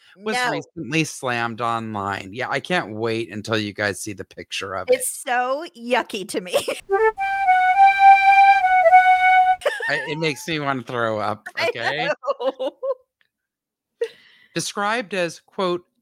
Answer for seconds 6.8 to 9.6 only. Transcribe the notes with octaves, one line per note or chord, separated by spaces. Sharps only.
G4
A4
G5
F#5
G5
F#5
E5
F#5